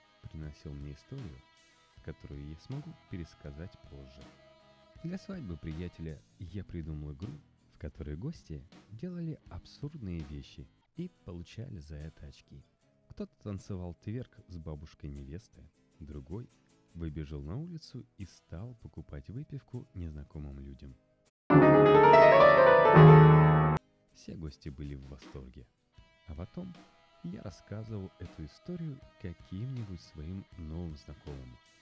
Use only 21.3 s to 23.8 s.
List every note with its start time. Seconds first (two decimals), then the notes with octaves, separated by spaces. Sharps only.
21.50 D2 C#3 F#3 D4
21.62 D#4
21.74 G#4
21.86 G#4
21.94 A4
22.03 A#4
22.13 E5
22.22 D#5
22.32 C#5
22.40 D5
22.57 C5
22.66 B4
22.85 A4
22.93 D#2 D#3 F#3 G#4
23.08 A4